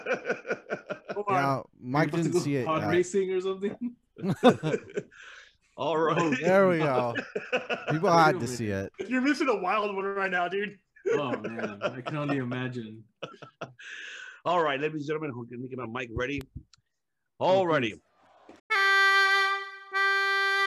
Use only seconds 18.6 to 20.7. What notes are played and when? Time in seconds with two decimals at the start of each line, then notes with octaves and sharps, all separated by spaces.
18.71 A4
18.75 G4
19.94 G4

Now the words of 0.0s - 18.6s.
Hold on. Yeah, Mike didn't go see it. Pod yet. racing or something? All right. Oh, there we go. People had a to see it. You're missing a wild one right now, dude. Oh man, I can only imagine. All right, ladies and gentlemen, who can get my mic ready? All righty.